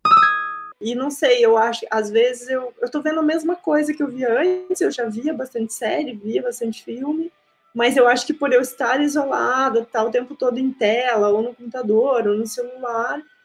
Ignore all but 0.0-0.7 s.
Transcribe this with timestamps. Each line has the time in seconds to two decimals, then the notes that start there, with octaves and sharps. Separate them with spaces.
0.05 D#6
0.11 E6
0.17 D#6
0.22 G#6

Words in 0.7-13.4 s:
E não sei, eu acho, às vezes eu, eu tô vendo a mesma coisa que eu via antes, eu já via bastante série, via bastante filme. Mas eu acho que por eu estar isolada, estar tá, o tempo todo em tela, ou no computador, ou no celular,